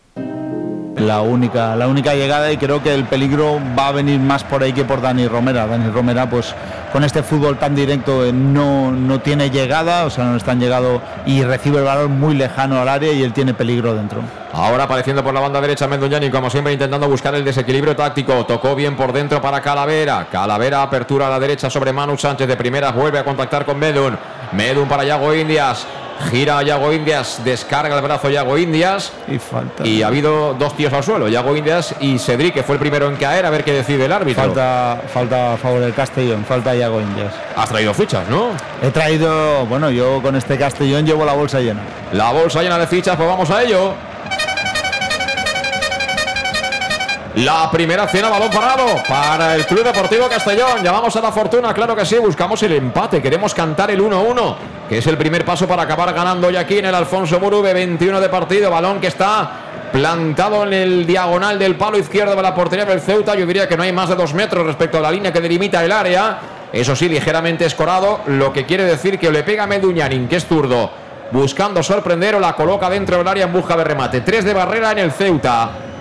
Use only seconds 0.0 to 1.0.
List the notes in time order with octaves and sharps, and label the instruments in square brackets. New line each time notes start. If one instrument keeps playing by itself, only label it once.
[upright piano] C3 [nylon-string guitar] C4 D#4
[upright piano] F3 G#3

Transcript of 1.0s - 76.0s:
¿eh? La única, la única llegada y creo que el peligro va a venir más por ahí que por Dani Romera. Dani Romera, pues con este fútbol tan directo eh, no, no tiene llegada, o sea, no están llegado y recibe el balón muy lejano al área y él tiene peligro dentro. Ahora apareciendo por la banda derecha Mendoñani, como siempre intentando buscar el desequilibrio táctico. Tocó bien por dentro para Calavera. Calavera apertura a la derecha sobre Manu Sánchez de primera. Vuelve a contactar con Medun. Medun para Yago Indias. Gira Yago Indias, descarga el brazo Yago Indias. Y falta. Y ha habido dos tíos al suelo, Yago Indias y Cedric, que fue el primero en caer, a ver qué decide el árbitro. Falta, falta a favor del Castellón, falta Yago Indias. Has traído fichas, ¿no? He traído, bueno, yo con este Castellón llevo la bolsa llena. La bolsa llena de fichas, pues vamos a ello. La primera cena, balón parado para el Club Deportivo Castellón. Llamamos a la fortuna, claro que sí, buscamos el empate. Queremos cantar el 1-1, que es el primer paso para acabar ganando hoy aquí en el Alfonso Murube. 21 de partido, balón que está plantado en el diagonal del palo izquierdo de la portería del Ceuta. Yo diría que no hay más de dos metros respecto a la línea que delimita el área. Eso sí, ligeramente escorado, lo que quiere decir que le pega a Meduñanin, que es zurdo, buscando sorprender o la coloca dentro del área en busca de remate. Tres de barrera en el Ceuta.